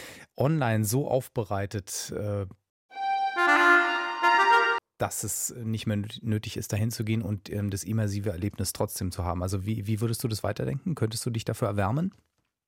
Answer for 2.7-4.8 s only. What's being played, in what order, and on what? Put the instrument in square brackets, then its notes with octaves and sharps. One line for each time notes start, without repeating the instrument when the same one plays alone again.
[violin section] G5
[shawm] F4
D4
F4
[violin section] A#5
[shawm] F4 [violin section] A#5
[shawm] G4
A#4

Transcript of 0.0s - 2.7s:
online so aufbereitet, äh,